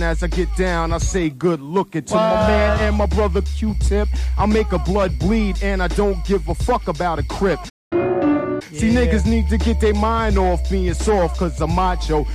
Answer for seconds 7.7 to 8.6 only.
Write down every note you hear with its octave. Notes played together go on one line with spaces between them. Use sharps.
B1 B2 F#3 F4
D4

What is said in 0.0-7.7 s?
As I get down, I say good looking to my man and my brother Q-Tip. I make a blood bleed and I don't give a fuck about a crip.